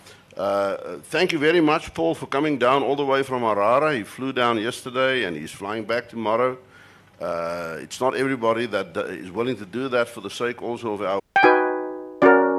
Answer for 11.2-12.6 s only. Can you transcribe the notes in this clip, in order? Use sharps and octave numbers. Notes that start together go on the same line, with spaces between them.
G5
D#4 F#4 B4 G#5
C#4 F#4 A#4 D5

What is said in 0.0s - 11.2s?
Uh, thank you very much, Paul, for coming down all the way from Harare. He flew down yesterday and he's flying back tomorrow. It's not everybody that is willing to do that for the sake also of our